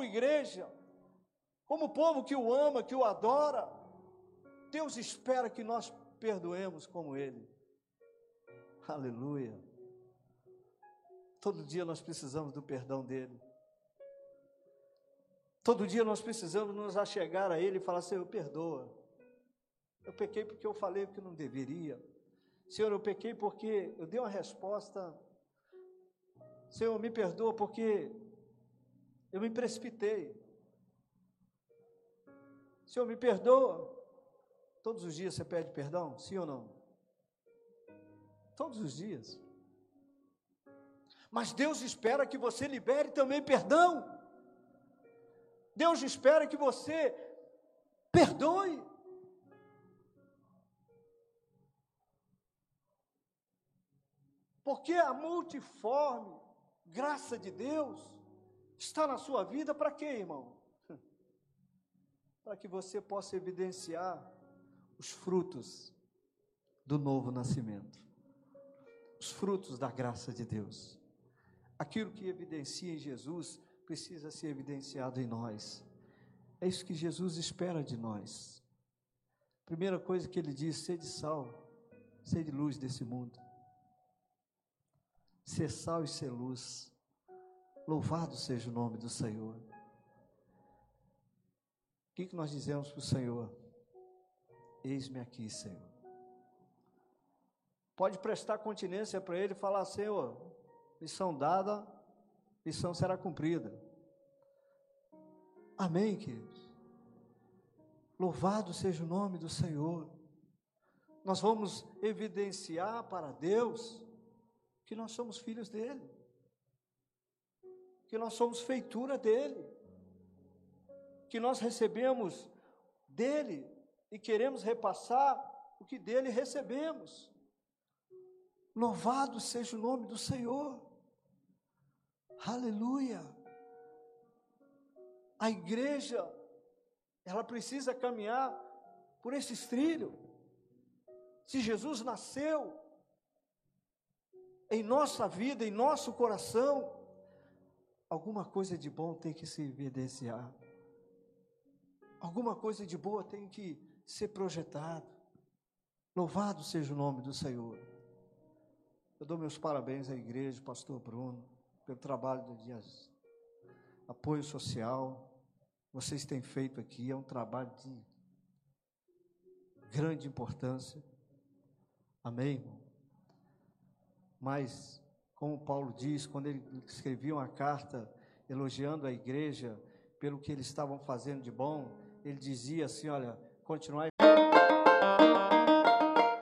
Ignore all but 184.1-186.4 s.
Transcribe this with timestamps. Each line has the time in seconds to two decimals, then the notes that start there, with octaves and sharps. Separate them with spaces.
184.20 A3 D#4 A#4 D#5
184.37 D#4
184.52 A4 C5 F5
184.69 D#4
184.86 A4 C5 F5
185.02 G3
185.19 A#3 D#4
185.35 G3
185.51 A#3 D#4
185.67 D#4
185.85 A#4 F5
186.00 D#4
186.16 A#4 F5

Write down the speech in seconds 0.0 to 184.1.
igreja, como povo que o ama, que o adora, Deus espera que nós perdoemos como Ele. Aleluia. Todo dia nós precisamos do perdão dEle. Todo dia nós precisamos nos achegar a Ele e falar: Senhor, perdoa. Eu pequei porque eu falei o que não deveria. Senhor, eu pequei porque eu dei uma resposta. Senhor, me perdoa porque eu me precipitei. Senhor, me perdoa. Todos os dias você pede perdão? Sim ou não? Todos os dias. Mas Deus espera que você libere também perdão. Deus espera que você perdoe. Porque a multiforme graça de Deus está na sua vida para quê, irmão? Para que você possa evidenciar os frutos do novo nascimento, os frutos da graça de Deus. Aquilo que evidencia em Jesus precisa ser evidenciado em nós. É isso que Jesus espera de nós. Primeira coisa que ele diz: sede sal, sede luz desse mundo ser sal e ser luz. Louvado seja o nome do Senhor. O que, que nós dizemos para o Senhor? Eis-me aqui, Senhor. Pode prestar continência para Ele e falar: Senhor, missão dada, missão será cumprida. Amém, queridos? Louvado seja o nome do Senhor. Nós vamos evidenciar para Deus que nós somos filhos dele, que nós somos feitura dele, que nós recebemos dele e queremos repassar o que dele recebemos. Louvado seja o nome do Senhor. Aleluia. A igreja, ela precisa caminhar por esse trilho. Se Jesus nasceu em nossa vida, em nosso coração, alguma coisa de bom tem que se evidenciar. Alguma coisa de boa tem que ser projetado. Louvado seja o nome do Senhor. Eu dou meus parabéns à igreja, pastor Bruno, pelo trabalho de apoio social. Vocês têm feito aqui, é um trabalho de grande importância. Amém, irmão? Mas, como Paulo diz, quando ele escrevia uma carta elogiando a igreja pelo que eles estavam fazendo de bom, ele dizia assim: Olha, continuai